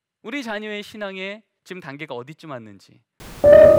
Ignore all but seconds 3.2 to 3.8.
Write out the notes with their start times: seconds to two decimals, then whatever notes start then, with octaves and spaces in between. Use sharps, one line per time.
3.44 D5
3.52 D#5
3.62 D5